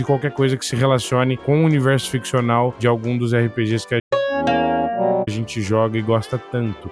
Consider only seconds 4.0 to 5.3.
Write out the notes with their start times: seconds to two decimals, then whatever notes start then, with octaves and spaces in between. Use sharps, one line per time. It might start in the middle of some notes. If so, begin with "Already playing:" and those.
4.12 C#5
4.30 E2 C#4
4.47 A#3
4.94 B2 F#3 G3